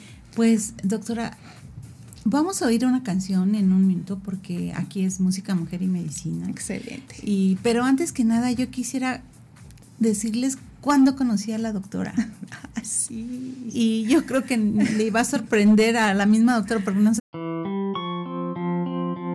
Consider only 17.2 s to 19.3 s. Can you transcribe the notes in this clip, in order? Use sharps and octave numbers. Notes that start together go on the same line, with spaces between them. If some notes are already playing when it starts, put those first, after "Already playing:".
E3
G3
F3 C#6
C4
F3
C4
F3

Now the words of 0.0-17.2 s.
pues doctora, Vamos a oír una canción en un minuto porque aquí es música, mujer y medicina. Excelente. Y, pero antes que nada, yo quisiera decirles cuándo conocí a la doctora. Sí. Y yo creo que le iba a sorprender a la misma doctora porque no se